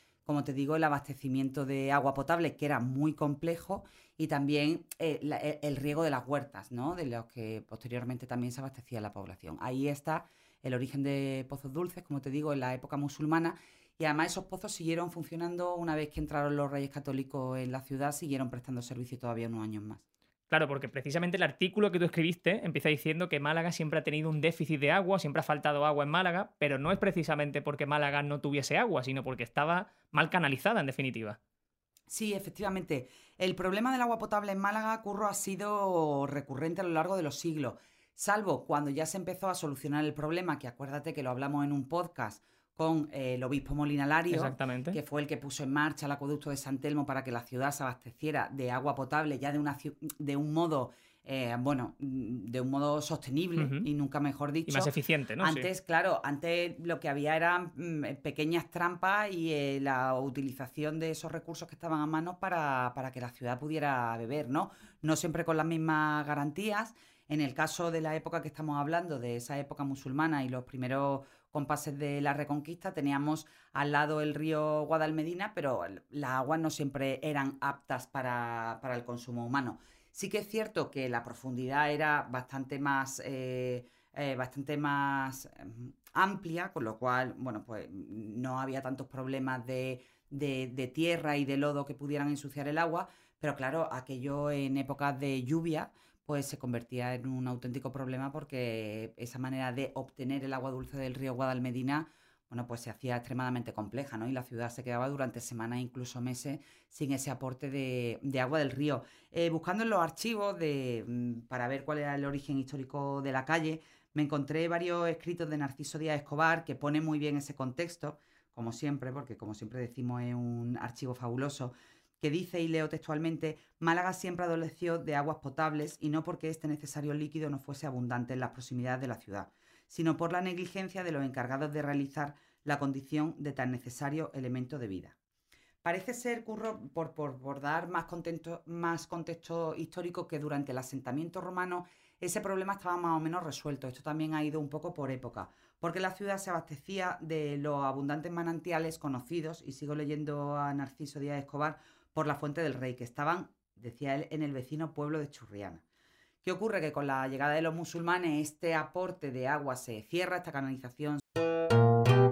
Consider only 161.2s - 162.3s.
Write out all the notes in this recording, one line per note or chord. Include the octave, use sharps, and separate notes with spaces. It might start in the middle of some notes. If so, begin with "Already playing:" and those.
E3
A#2 A#4
B2 G4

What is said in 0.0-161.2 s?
como te digo, el abastecimiento de agua potable, que era muy complejo, y también eh, el riego de las huertas, ¿no? De los que posteriormente también se abastecía la población. Ahí está el origen de Pozos Dulces, como te digo, en la época musulmana. Y además esos pozos siguieron funcionando una vez que entraron los reyes católicos en la ciudad, siguieron prestando servicio todavía unos años más. Claro, porque precisamente el artículo que tú escribiste empieza diciendo que Málaga siempre ha tenido un déficit de agua, siempre ha faltado agua en Málaga, pero no es precisamente porque Málaga no tuviese agua, sino porque estaba mal canalizada, en definitiva. Sí, efectivamente. El problema del agua potable en Málaga, Curro, ha sido recurrente a lo largo de los siglos, salvo cuando ya se empezó a solucionar el problema, que acuérdate que lo hablamos en un podcast con eh, el obispo Molina Lario, Exactamente. que fue el que puso en marcha el acueducto de San Telmo para que la ciudad se abasteciera de agua potable ya de, una, de un modo, eh, bueno, de un modo sostenible y nunca mejor dicho. Y más eficiente, ¿no? Sí. Antes, claro, antes lo que había eran mm, pequeñas trampas y eh, la utilización de esos recursos que estaban a mano para, para que la ciudad pudiera beber, ¿no? No siempre con las mismas garantías. En el caso de la época que estamos hablando, de esa época musulmana y los primeros compases de la Reconquista, teníamos al lado el río Guadalmedina, pero las aguas no siempre eran aptas para, para el consumo humano. Sí que es cierto que la profundidad era bastante más, eh, eh, bastante más eh, amplia, con lo cual, bueno, pues no había tantos problemas de, de- de tierra y de lodo que pudieran ensuciar el agua, pero claro, aquello en épocas de lluvia, pues se convertía en un auténtico problema porque esa manera de obtener el agua dulce del río Guadalmedina, bueno, pues se hacía extremadamente compleja, ¿no? Y la ciudad se quedaba durante semanas, incluso meses, sin ese aporte de, de agua del río. Eh, buscando en los archivos de, mm, para ver cuál era el origen histórico de la calle, me encontré varios escritos de Narciso Díaz Escobar que ponen muy bien ese contexto, como siempre, porque como siempre decimos es un archivo fabuloso, que dice, y leo textualmente, Málaga siempre adoleció de aguas potables y no porque este necesario líquido no fuese abundante en las proximidades de la ciudad, sino por la negligencia de los encargados de realizar la condición de tan necesario elemento de vida. Parece ser, Curro, por, por, por dar más, más contexto histórico, que durante el asentamiento romano ese problema estaba más o menos resuelto. Esto también ha ido un poco por época, porque la ciudad se abastecía de los abundantes manantiales conocidos, y sigo leyendo a Narciso Díaz Escobar, por la Fuente del Rey, que estaban, decía él, en el vecino pueblo de Churriana. ¿Qué ocurre? Que con la llegada de los musulmanes este aporte de agua se cierra, esta canalización